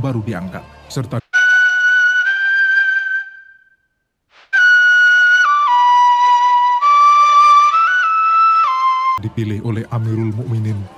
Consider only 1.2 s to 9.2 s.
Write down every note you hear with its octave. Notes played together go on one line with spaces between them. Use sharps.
F#6
G6
G6
F#6
D6
B5
D6
E6
F#6
E6
D6
C6